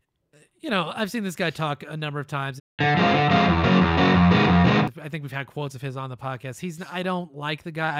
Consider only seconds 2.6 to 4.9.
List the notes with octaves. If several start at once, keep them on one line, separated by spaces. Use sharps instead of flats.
D3
F3 G#3 C4 F4
D3
F3 G#3 C4 F4
E2
C#3 F#3 A#3 C#4
E2
C#3 F#3 A#3 C#4
F2
C3 D#3 G#3 B3
F2
C3 D#3 G#3 B3